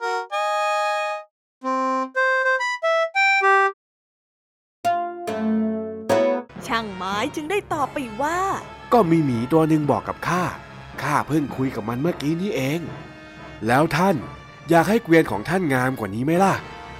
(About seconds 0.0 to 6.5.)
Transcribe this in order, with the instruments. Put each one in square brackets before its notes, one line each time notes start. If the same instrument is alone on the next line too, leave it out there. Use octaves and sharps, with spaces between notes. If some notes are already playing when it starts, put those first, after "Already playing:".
[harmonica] F#4 A#4
D#5 G#5
[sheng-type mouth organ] C4
C5
C5
B5
E5
G5
G4
[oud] F4
F#2 A3
[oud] B3 E4 F#4 [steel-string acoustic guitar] A4 C#5 A#5